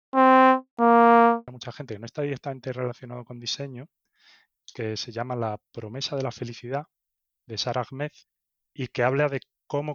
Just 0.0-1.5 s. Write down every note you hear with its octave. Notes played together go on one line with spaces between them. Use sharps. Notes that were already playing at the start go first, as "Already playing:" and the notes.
C4
A#3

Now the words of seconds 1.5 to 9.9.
a mucha gente, que no está directamente relacionado con diseño, que se llama La promesa de la felicidad de Sarah Ahmed y que habla de cómo